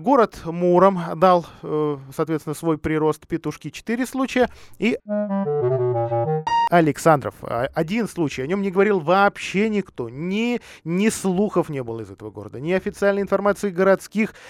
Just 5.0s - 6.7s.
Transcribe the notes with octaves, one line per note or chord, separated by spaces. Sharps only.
G#3
G3
D3
B2
C3
B2
A#2
A#2
D#3
A#5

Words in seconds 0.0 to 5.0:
город Муром дал, э, соответственно, свой прирост петушки 4 случая, и